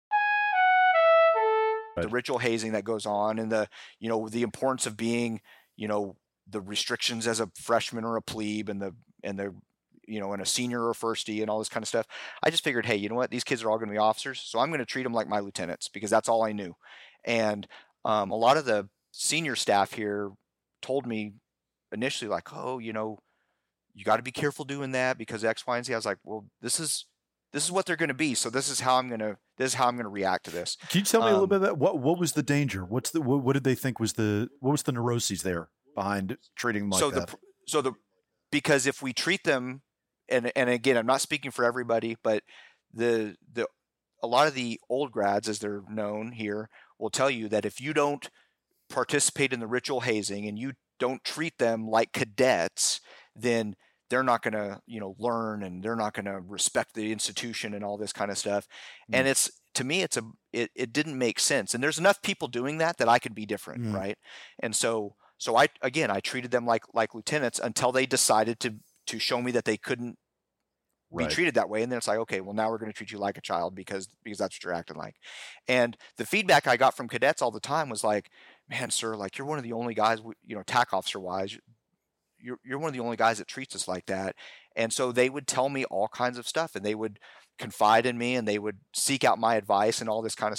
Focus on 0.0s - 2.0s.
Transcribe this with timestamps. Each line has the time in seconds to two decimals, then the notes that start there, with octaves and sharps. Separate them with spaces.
0.13 G#5
0.53 F#5
0.94 E5
1.36 A4